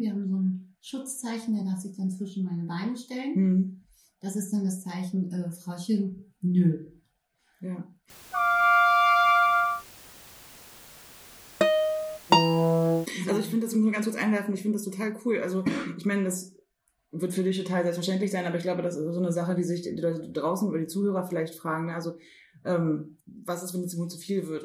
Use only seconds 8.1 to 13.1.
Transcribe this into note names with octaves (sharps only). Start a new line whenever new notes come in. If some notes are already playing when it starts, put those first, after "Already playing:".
F5 D6
D#5
E3 A#5